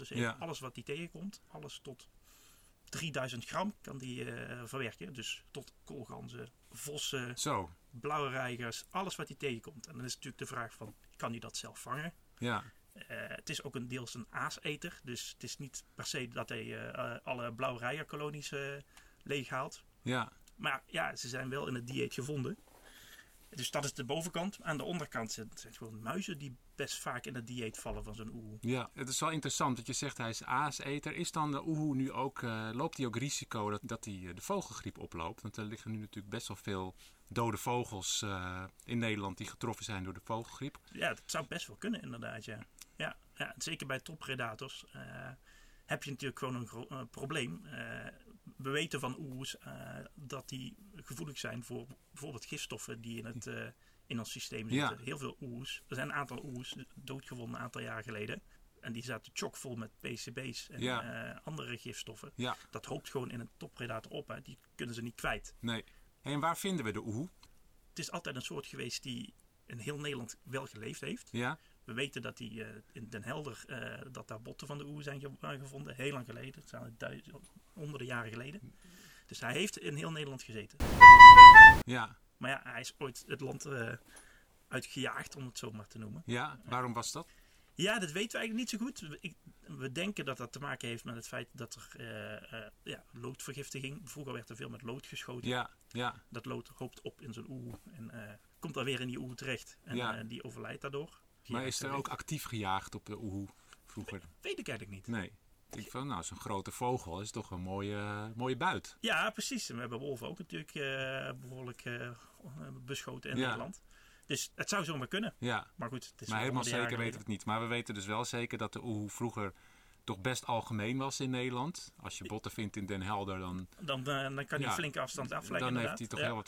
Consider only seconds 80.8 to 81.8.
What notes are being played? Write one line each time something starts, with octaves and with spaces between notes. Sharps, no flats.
B5
B5
B5
A5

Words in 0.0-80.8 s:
Dus alles wat hij tegenkomt, alles tot 3000 gram kan die uh, verwerken. Dus tot koolganzen, vossen, Zo. blauwe reigers, alles wat hij tegenkomt. En dan is natuurlijk de vraag van, kan hij dat zelf vangen? Ja. Uh, het is ook een deels een aaseter. Dus het is niet per se dat hij uh, alle blauwe reigerkolonies leeghaalt. Ja. Maar ja, ze zijn wel in het dieet gevonden. Dus dat is de bovenkant. Aan de onderkant zijn het gewoon muizen die best vaak in het dieet vallen van zo'n oehoe. Ja, het is wel interessant dat je zegt hij is aaseter. Is dan de oehoe nu ook, uh, loopt hij ook risico dat, dat hij eh, de vogelgriep oploopt? Want er liggen nu natuurlijk best wel veel dode vogels uh, in Nederland die getroffen zijn door de vogelgriep. Ja, dat zou best wel kunnen inderdaad, ja. Ja, ja zeker bij toppredators heb je natuurlijk gewoon een uh, probleem. Uh, we weten van oers uh, dat die gevoelig zijn voor bijvoorbeeld gifstoffen die in, het, in ons systeem zitten. Heel veel oers. Er zijn een aantal oers doodgevonden een aantal jaar geleden. En die zaten chockvol met PCB's en andere gifstoffen. Ja. Dat hoopt gewoon in een toppredator op. Hè. Die kunnen ze niet kwijt. Nee. En waar vinden we de oehoe? Het is altijd een soort geweest die in heel Nederland wel geleefd heeft. Ja. We weten dat die, uh, in Den Helder uh, dat daar botten van de oer zijn gevonden. Heel lang geleden. Het zijn duizend, honderden jaren geleden. Dus hij heeft in heel Nederland gezeten.